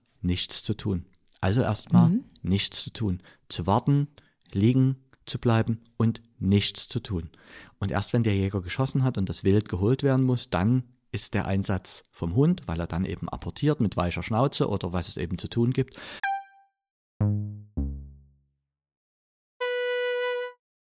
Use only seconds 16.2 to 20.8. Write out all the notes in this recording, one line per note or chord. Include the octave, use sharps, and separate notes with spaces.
G5
G#2
C#2
B4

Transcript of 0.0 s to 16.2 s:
nichts zu tun. Also erstmal mhm. nichts zu tun. Zu warten, liegen zu bleiben und nichts zu tun. Und erst wenn der Jäger geschossen hat und das Wild geholt werden muss, dann ist der Einsatz vom Hund, weil er dann eben apportiert mit weicher Schnauze oder was es eben zu tun gibt.